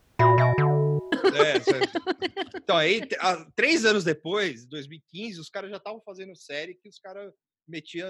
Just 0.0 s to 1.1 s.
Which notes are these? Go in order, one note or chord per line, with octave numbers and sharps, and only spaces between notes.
A#2 F#4 E5 B5
B2 D#5 E5 G#5
D3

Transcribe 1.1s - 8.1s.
É, então, aí, três anos depois, 2015, os caras já estavam fazendo série que os caras metiam